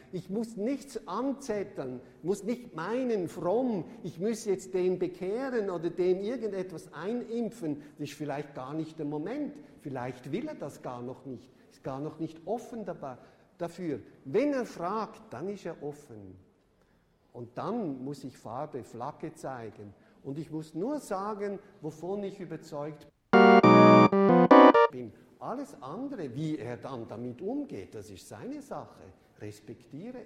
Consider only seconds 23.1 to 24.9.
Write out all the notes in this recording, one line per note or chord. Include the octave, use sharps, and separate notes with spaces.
G3 A#3 F#4 F5
B2 F#3 G#3 D#4 D6
G3
F3 B3
C4 C#4 D#4 F#4 B4 D5
A#4 D5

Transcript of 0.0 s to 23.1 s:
Ich muss nichts anzetteln, muss nicht meinen, fromm, ich muss jetzt den bekehren oder dem irgendetwas einimpfen. Das ist vielleicht gar nicht der Moment. Vielleicht will er das gar noch nicht, ist gar noch nicht offen dabei dafür. Wenn er fragt, dann ist er offen. Und dann muss ich Farbe, Flagge zeigen. Und ich muss nur sagen, wovon ich überzeugt